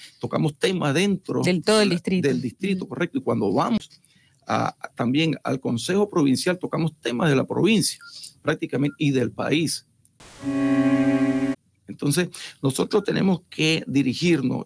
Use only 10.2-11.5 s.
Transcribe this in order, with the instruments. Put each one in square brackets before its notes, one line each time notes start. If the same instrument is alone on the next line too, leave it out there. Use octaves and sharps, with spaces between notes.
[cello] C3 C#4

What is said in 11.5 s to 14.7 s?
Entonces, nosotros tenemos que dirigirnos.